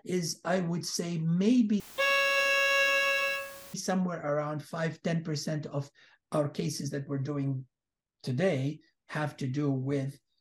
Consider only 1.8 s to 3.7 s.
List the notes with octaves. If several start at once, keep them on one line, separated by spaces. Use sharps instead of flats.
C#5 E6